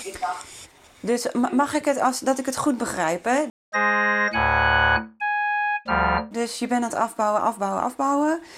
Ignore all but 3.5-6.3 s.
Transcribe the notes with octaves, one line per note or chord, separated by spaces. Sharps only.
G#3 G#4 C5 A#6
D2 A2 F#5 G#5 F#6
G#5
D2 F3 G3 F6